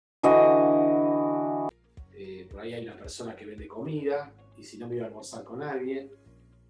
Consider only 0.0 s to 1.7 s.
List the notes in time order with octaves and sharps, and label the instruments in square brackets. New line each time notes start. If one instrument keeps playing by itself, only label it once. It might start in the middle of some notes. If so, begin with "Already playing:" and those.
[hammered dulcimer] D3 E3 F#4 D#5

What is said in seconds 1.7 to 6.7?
eh, por ahí hay una persona que vende comida, y si no me iba a almorzar con alguien.